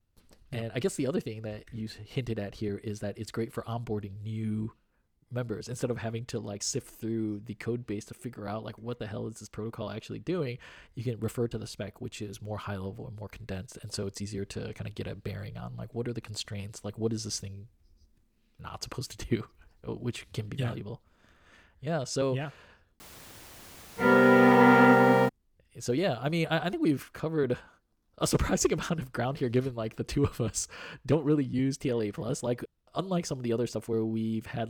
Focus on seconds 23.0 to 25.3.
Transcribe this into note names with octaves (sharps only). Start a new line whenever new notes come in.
C3 G3 B3 A#4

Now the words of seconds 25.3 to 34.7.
so yeah i mean I, I think we've covered a surprising amount of ground here given like the two of us don't really use tla plus like unlike some of the other stuff where we've had